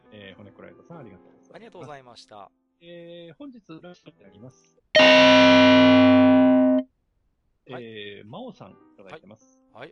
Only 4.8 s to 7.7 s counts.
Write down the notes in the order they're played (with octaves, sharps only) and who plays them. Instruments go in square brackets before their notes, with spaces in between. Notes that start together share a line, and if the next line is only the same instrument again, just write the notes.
[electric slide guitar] C4 D#5